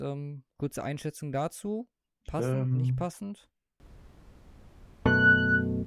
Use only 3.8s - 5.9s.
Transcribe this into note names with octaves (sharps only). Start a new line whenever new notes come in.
F#2 B2 A3 F#6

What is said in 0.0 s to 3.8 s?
Ähm, kurze Einschätzung dazu. Passend, ähm, nicht passend?